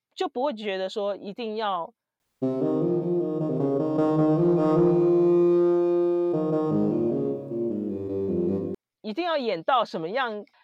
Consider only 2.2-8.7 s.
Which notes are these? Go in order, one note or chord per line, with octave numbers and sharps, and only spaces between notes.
C3
D#3
F3
F3
D#3
D#3
C3
C#3
D#3
D#3
D#3
F3
D#3
F3
D#3
D#3
G#2
A#2
C#3
A#2
G#2
G2
G2
F2
G2